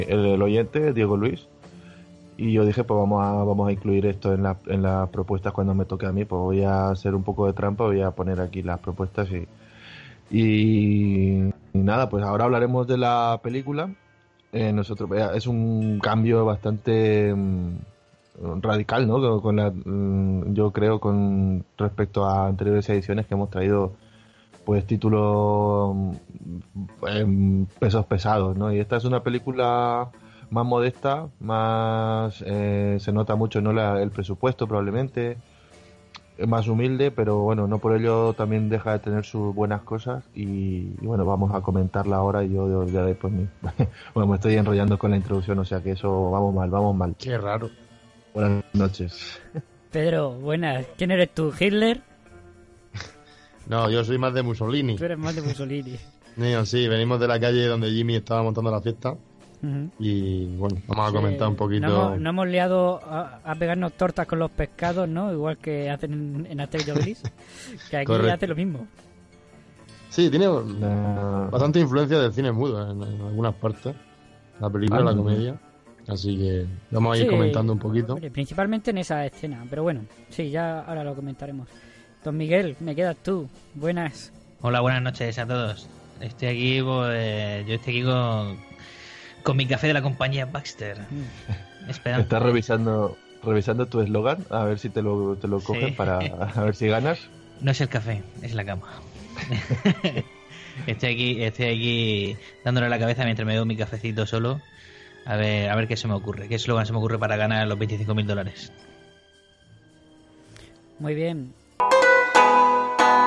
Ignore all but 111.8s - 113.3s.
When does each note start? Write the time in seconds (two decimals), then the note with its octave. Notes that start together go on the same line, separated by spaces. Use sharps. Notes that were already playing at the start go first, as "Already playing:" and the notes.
Already playing: B2 G#3 B3
111.91 C5
112.02 B4
112.35 B2 G#3 B3 B4
112.99 B2 G#3 B3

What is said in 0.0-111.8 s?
el, el oyente, Diego Luis. Y yo dije, pues vamos a, vamos a incluir esto en, la, en las propuestas cuando me toque a mí. Pues voy a hacer un poco de trampa, voy a poner aquí las propuestas y, y, y nada, pues ahora hablaremos de la película. Eh, nosotros, es un cambio bastante mm, radical, ¿no? Con- la, mm, yo creo con respecto a anteriores ediciones que hemos traído pues títulos mm, em, pesos pesados, ¿no? Y esta es una película más modesta, más eh, se nota mucho no la- el presupuesto probablemente, más humilde, pero bueno, no por ello también deja de tener sus buenas cosas y, y bueno, vamos a comentarla ahora y yo, yo ya después me, bueno, me estoy enrollando con la introducción, o sea que eso vamos mal, vamos mal. Qué raro. Buenas noches. Pedro, buenas. ¿Quién eres tú? ¿Hitler? No, yo soy más de Mussolini. Tú eres más de Mussolini. Niño, sí, venimos de la calle donde Jimmy estaba montando la fiesta. Y bueno, vamos a comentar un poquito. No hemos, no hemos liado a, a pegarnos tortas con los pescados, ¿no? Igual que hacen en, y Obelix. Que aquí Correcto. hace lo mismo. Sí, tiene La- bastante influencia del cine mudo en, en algunas partes. La película, Ah, la comedia. Así que vamos a ir Sí, comentando un poquito. principalmente en esa escena. Pero bueno, sí, ya ahora lo comentaremos. Don Miguel, me quedas tú. Buenas. Hola, buenas noches a todos. Estoy aquí, pues, yo estoy aquí con, con mi café de la compañía Baxter. Esperando. Estás revisando revisando tu eslogan, a ver si te lo, te lo cogen Sí. para a ver si ganas. No es el café, es la cama. estoy aquí, estoy aquí dándole la cabeza mientras me doy mi cafecito solo. A ver, a ver qué se me ocurre, qué eslogan se me ocurre para ganar los 25 mil dólares. Muy bien.